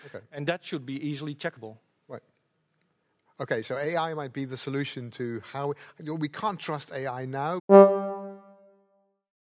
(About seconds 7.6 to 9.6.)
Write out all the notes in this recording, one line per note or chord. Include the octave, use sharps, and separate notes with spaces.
G3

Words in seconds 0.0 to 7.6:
Okay. And that should be easily checkable. Right. Okay, so AI might be the solution to how know, we can't trust AI now,